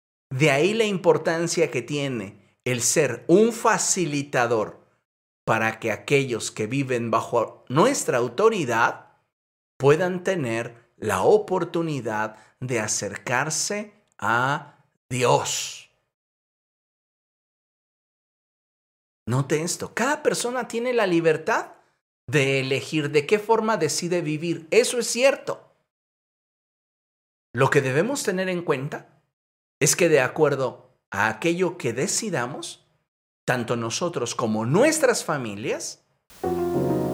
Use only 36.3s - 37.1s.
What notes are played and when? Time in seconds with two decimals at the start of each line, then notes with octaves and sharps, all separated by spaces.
36.43 F2 F#4
36.58 F4
36.73 C#3 F#3 B3 D#4
36.90 D#4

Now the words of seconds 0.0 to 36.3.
De ahí la importancia que tiene el ser un facilitador para que aquellos que viven bajo nuestra autoridad puedan tener la oportunidad de acercarse a Dios. Note esto, cada persona tiene la libertad de elegir de qué forma decide vivir. Eso es cierto. Lo que debemos tener en cuenta es que de acuerdo a aquello que decidamos, tanto nosotros como nuestras familias